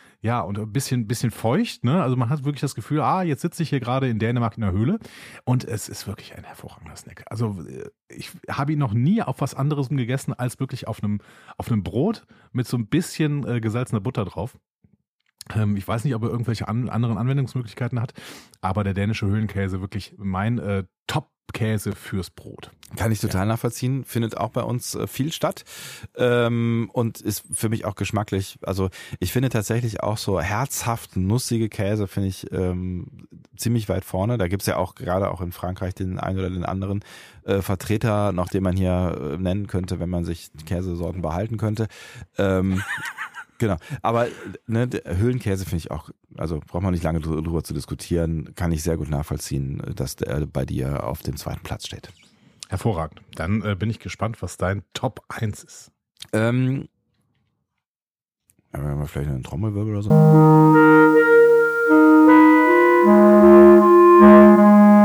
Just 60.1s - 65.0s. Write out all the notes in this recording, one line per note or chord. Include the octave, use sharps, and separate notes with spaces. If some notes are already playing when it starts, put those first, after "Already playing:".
Already playing: D#3 G#3
D#4
A#4
A#4
A#4
D#4
B4
F4
G#3
F4
F4
G#3
G#3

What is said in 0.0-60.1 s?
ja, und ein bisschen, bisschen feucht. Ne? Also man hat wirklich das Gefühl, ah, jetzt sitze ich hier gerade in Dänemark in der Höhle. Und es ist wirklich ein hervorragender Snack. Also äh, ich habe ihn noch nie auf was anderes gegessen, als wirklich auf einem, auf einem Brot mit so ein bisschen äh, gesalzener Butter drauf. Ähm, ich weiß nicht, ob er irgendwelche an, anderen Anwendungsmöglichkeiten hat, aber der dänische Höhlenkäse wirklich mein äh, Top-Käse fürs Brot. Kann ich total nachvollziehen, findet auch bei uns äh, viel statt ähm, und ist für mich auch geschmacklich. Also ich finde tatsächlich auch so herzhaft nussige Käse finde ich ähm, ziemlich weit vorne. Da gibt's ja auch gerade auch in Frankreich den einen oder den anderen äh, Vertreter, noch den man hier äh, nennen könnte, wenn man sich Käsesorgen behalten könnte. Ähm, Genau, aber ne, Höhlenkäse finde ich auch, also braucht man nicht lange drü- drüber zu diskutieren, kann ich sehr gut nachvollziehen, dass der bei dir auf dem zweiten Platz steht. Hervorragend. Dann äh, bin ich gespannt, was dein Top 1 ist. Ähm, haben wir vielleicht einen Trommelwirbel oder so?